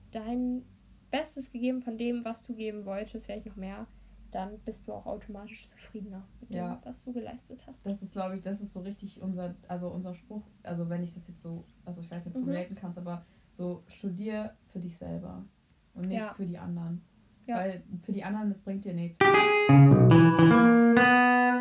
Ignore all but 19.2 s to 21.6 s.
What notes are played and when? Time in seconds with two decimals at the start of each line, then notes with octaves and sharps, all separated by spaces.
19.21 G4
19.34 G#4
19.69 C#3
19.91 B1
20.11 E3
20.39 E3
20.51 A#3
20.97 B3